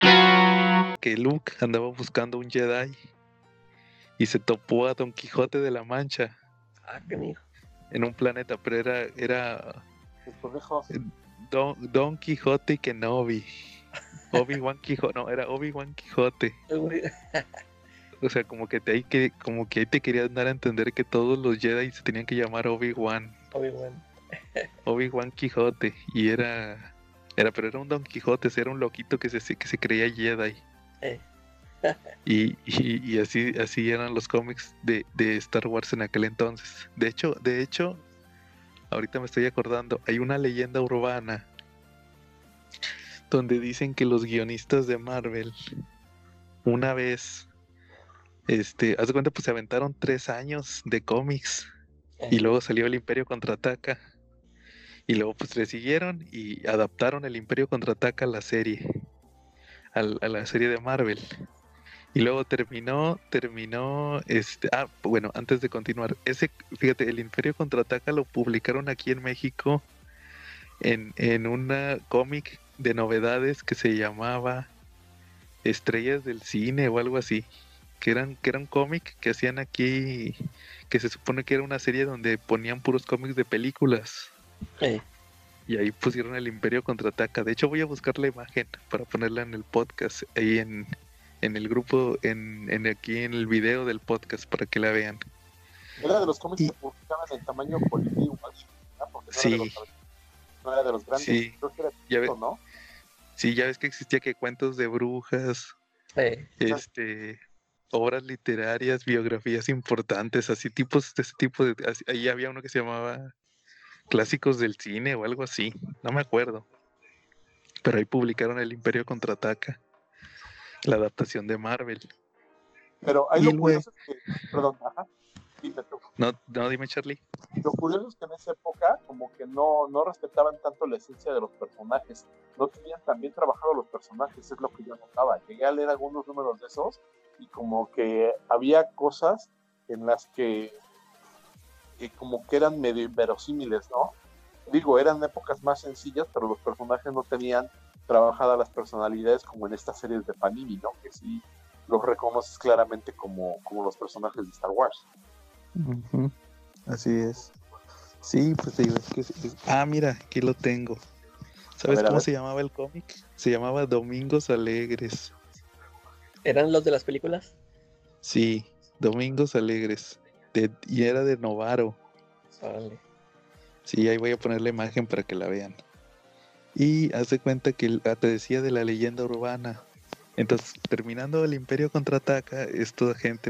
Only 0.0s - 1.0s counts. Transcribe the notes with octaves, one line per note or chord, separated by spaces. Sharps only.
F#3 F4 F#4 B4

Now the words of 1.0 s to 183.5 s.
que Luke andaba buscando un Jedi y se topó a Don Quijote de la Mancha Ah, qué mijo. en un planeta, pero era, era conejo. Don, Don Quijote y Kenobi. Obi-Wan Quijote, no, era Obi-Wan Quijote. O sea, como que te ahí que, como que ahí te querían dar a entender que todos los Jedi se tenían que llamar Obi-Wan. Obi-Wan. Obi-Wan Quijote. Y era. Era, pero era un Don Quijote, era un loquito que se, que se creía Jedi. Eh. Y, y- y así, así eran los cómics de, de Star Wars en aquel entonces. De hecho, de hecho, ahorita me estoy acordando, hay una leyenda urbana donde dicen que los guionistas de Marvel una vez, este, haz de cuenta, pues se aventaron tres años de cómics y luego salió el Imperio Contraataca. Y luego pues le siguieron y adaptaron el Imperio Contraataca a la serie. al- a la serie de Marvel. Y luego terminó, terminó, este, ah, bueno, antes de continuar, ese, fíjate, el Imperio Contraataca lo publicaron aquí en México en, en una cómic de novedades que se llamaba Estrellas del Cine o algo así. Que eran, que era un cómic que hacían aquí, que se supone que era una serie donde ponían puros cómics de películas. Eh, Y ahí pusieron el Imperio contraataca. De hecho, voy a buscar la imagen para ponerla en el podcast, ahí en, en el grupo, en, en aquí en el video del podcast para que la vean. Era de los cómics Y- que publicaban en tamaño ¿no? Porque no, Sí. era de los, no era de los grandes. Sí. Creo que era Ya ve- ¿no? Sí, ya ves que existía que cuentos de brujas, eh, este, obras literarias, biografías importantes, así tipos de ese tipo de. así- ahí había uno que se llamaba Clásicos del Cine o algo así, no me acuerdo. Pero ahí publicaron el Imperio contraataca, la adaptación de Marvel. Pero ahí Y lo curioso es que, perdón, ajá, dime tú. No, no, dime Charlie. Lo curioso es que en esa época como que no, no respetaban tanto la esencia de los personajes, no tenían tan bien trabajado los personajes, es lo que yo notaba. Llegué a leer algunos números de esos y como que había cosas en las que, que como que eran medio inverosímiles, ¿no? Digo, eran épocas más sencillas, pero los personajes no tenían trabajadas las personalidades como en estas series de Panini, ¿no? Que sí los reconoces claramente como, como los personajes de Star Wars. Así es. Sí, pues digo, es que es- es- Ah, mira, aquí lo tengo. ¿Sabes ver, cómo se llamaba el cómic? Se llamaba Domingos Alegres. ¿Eran los de las películas? Sí, Domingos Alegres. De- y era de Novaro. Órale. Sí, ahí voy a poner la imagen para que la vean. Y haz de cuenta que ah, te decía de la leyenda urbana. Entonces, terminando el Imperio contraataca, esta gente